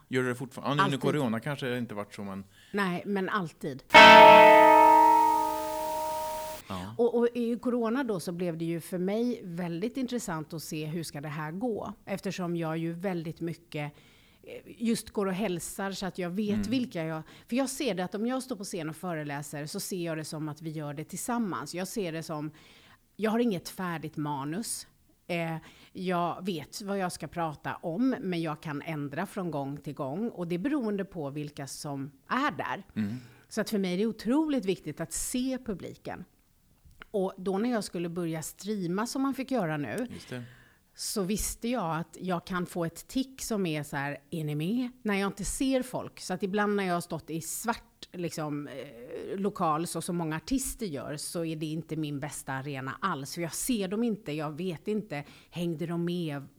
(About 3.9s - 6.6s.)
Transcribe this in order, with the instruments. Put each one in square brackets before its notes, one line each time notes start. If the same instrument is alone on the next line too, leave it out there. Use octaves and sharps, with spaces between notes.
[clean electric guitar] D#4 A4 E5